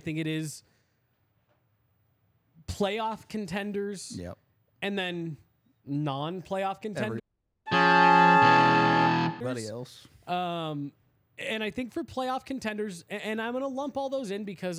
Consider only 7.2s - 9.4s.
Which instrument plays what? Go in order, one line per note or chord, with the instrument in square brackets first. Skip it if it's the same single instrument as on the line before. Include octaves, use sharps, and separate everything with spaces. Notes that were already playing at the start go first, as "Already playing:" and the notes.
[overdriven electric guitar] F3 [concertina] C#4 G#4 [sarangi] A5
[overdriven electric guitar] B2 E3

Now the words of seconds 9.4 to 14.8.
Everybody else. Um, and I think for playoff contenders, and I'm going to lump all those in because